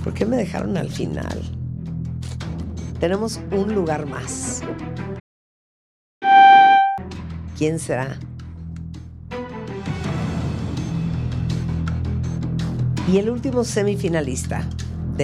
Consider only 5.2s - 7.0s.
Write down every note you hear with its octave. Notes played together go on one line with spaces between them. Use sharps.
G5